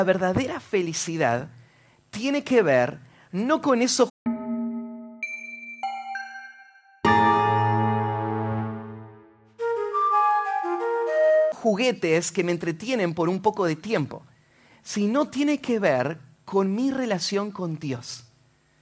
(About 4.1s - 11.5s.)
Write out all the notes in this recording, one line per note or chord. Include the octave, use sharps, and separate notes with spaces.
A#3
D7
G5
G6
A2 G#4 A#5 D6 A6
A#4
G#4
D6
G#5
G5
F4
A#4
D#5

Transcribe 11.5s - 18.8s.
juguetes que me entretienen por un poco de tiempo, sino tiene que ver con mi relación con Dios.